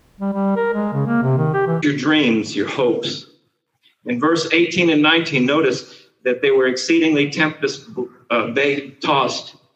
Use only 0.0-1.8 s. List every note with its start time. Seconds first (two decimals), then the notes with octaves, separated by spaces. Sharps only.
0.20 G3
0.33 G3
0.56 A#4
0.74 G#3
0.93 C#3
1.07 A#3
1.22 C3
1.37 D#3
1.53 G4
1.67 E3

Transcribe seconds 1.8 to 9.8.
your dreams, your hopes. In verse 18 and 19, notice that they were exceedingly tempest uh, they tossed,